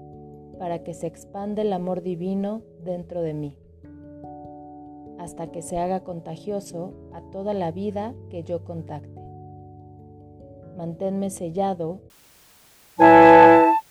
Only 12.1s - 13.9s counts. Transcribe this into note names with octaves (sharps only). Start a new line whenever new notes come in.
A2 F#3 E4 B4 G#5 A5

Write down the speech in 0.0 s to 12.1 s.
para que se expanda el amor divino dentro de mí, hasta que se haga contagioso a toda la vida que yo contacte. Manténme sellado